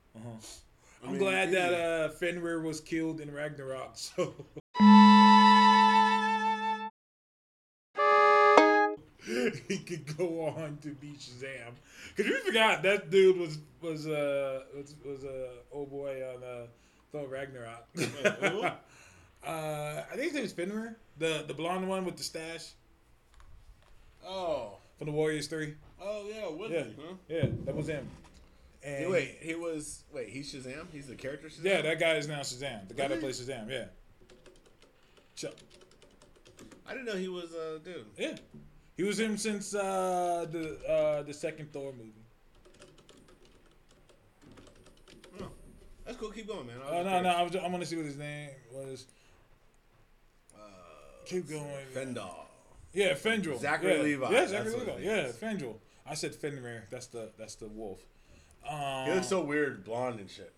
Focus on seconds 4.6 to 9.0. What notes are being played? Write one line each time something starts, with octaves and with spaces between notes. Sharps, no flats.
G#3 A4 A5 B5
G#4 D5
D#4 G#5